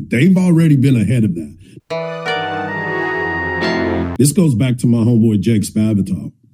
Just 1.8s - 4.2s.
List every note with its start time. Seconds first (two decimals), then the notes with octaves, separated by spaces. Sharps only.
1.90 E3 D5 D#6 F#6
2.26 G2 D#3 A#4 D5 F#5 A5
2.68 E3 F#4 G#4 A#5
3.08 F2
3.61 A2 C3 E4 F#4 F5 A5